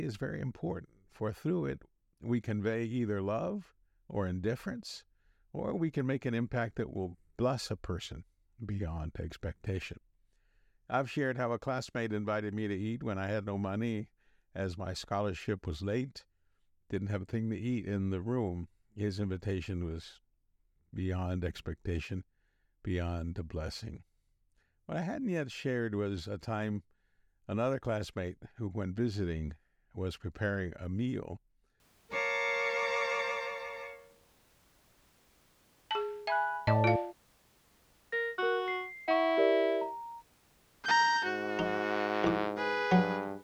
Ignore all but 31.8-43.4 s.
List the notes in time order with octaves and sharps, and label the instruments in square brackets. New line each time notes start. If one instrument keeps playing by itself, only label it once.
[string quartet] A#4 C#5 F5 A5 A#5 D6
[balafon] G#4 A5
[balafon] E5 [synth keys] G#5 B5 F#6
[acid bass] A2 [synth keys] D5 A5 [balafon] D#5
[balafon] F4 F5
[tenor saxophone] A#4 [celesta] A#6
[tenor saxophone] F#4 [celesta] A#4 F#6
[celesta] C7
[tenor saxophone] E4 [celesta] F#5 C#6
[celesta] G4 A#4 D5
A#5
[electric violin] A#5 G6
[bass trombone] G#2 [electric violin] F#4
[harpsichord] D#4
C2 D6
[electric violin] G#4 B4
[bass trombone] G2 [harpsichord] F#3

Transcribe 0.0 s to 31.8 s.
is very important, for through it we convey either love or indifference, or we can make an impact that will bless a person beyond expectation. I've shared how a classmate invited me to eat when I had no money, as my scholarship was late, didn't have a thing to eat in the room. His invitation was beyond expectation beyond a blessing. What I hadn't yet shared was a time another classmate who, when visiting, was preparing a meal